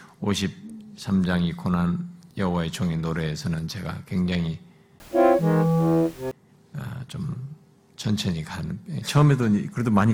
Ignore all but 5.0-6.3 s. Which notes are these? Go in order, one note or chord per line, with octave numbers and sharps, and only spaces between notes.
C4 E4 F4 C#5
D#3 E3 G#3
E2
C3